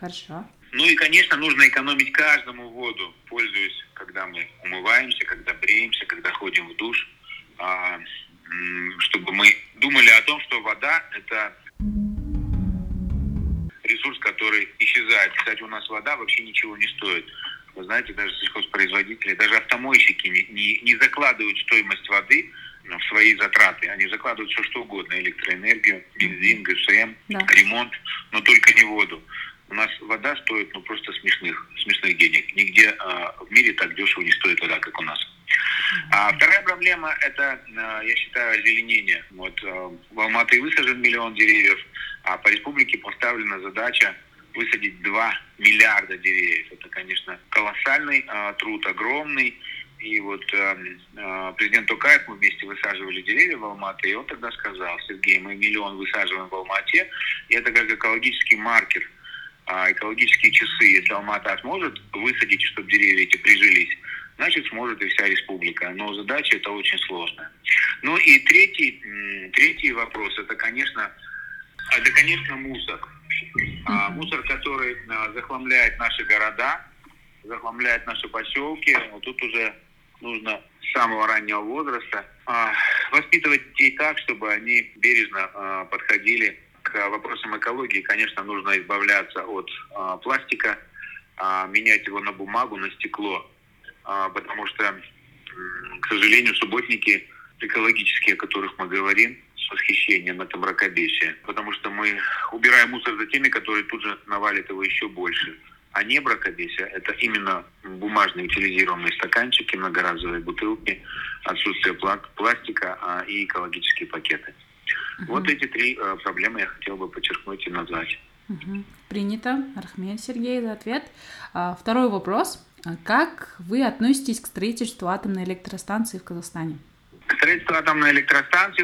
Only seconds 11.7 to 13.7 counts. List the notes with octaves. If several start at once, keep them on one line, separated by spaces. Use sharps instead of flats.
G#3
D4
G2
F#3
F#3
C#2
E2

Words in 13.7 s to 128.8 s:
ресурс, который исчезает. Кстати, у нас вода вообще ничего не стоит. Вы знаете, даже сельхозпроизводители, даже автомойщики не, не, не закладывают стоимость воды в свои затраты. Они закладывают все что угодно, электроэнергию, бензин, ГСМ, да. ремонт, но только не воду. У нас вода стоит ну, просто смешных, смешных денег. Нигде а, в мире так дешево не стоит вода, как у нас. А вторая проблема– это, а, я считаю, озеленение. Вот а, в Алматы высажен миллион деревьев, а по республике поставлена задача высадить 2 миллиарда деревьев. Это, конечно, колоссальный э, труд, огромный. И вот э, э, президент Токаев, мы вместе высаживали деревья в Алмате, и он тогда сказал, Сергей, мы миллион высаживаем в Алмате, и это как экологический маркер, э, экологические часы. Если Алмата сможет высадить, чтобы деревья эти прижились, значит сможет и вся республика. Но задача это очень сложная. Ну и третий, третий вопрос, это, конечно, это, конечно, мусор. А, мусор, который а, захламляет наши города, захламляет наши поселки. Вот тут уже нужно с самого раннего возраста а, воспитывать детей так, чтобы они бережно а, подходили к вопросам экологии. Конечно, нужно избавляться от а, пластика, менять его на бумагу, на стекло, потому что, к сожалению, субботники экологические, о которых мы говорим, с восхищением, это мракобесие. Потому что мы убираем мусор за теми, которые тут же навалят его еще больше. А не бракобесие– это именно бумажные утилизированные стаканчики, многоразовые бутылки, отсутствие пластика а, и экологические пакеты. Угу. Вот эти три э, проблемы я хотел бы подчеркнуть и назвать. Угу. Принято. Архмед Сергей за ответ. А, второй вопрос. Как вы относитесь к строительству атомной электростанции в Казахстане? Строительство атомной электростанции